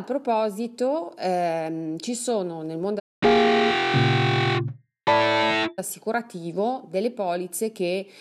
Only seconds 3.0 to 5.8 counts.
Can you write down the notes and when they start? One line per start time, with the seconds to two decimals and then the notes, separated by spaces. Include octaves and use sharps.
3.24 A#3 F4 G4 G#4 F5
3.94 A#2 C#3
5.07 E4 A4 D5 A5 B5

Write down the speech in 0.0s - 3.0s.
proposito ehm, ci sono nel mondo